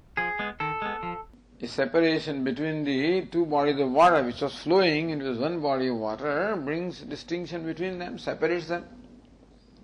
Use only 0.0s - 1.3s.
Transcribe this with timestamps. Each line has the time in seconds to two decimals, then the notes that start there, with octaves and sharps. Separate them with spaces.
0.17 F3 G#4
0.39 G#3 B3
0.60 D#3 A4
0.82 G#3 B3
1.03 F3